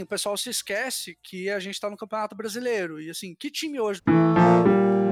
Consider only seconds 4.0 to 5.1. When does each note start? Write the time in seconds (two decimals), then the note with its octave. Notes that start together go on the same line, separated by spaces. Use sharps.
4.07 E3 A3
4.36 A#2 F3
4.65 A#2 G3
4.95 F3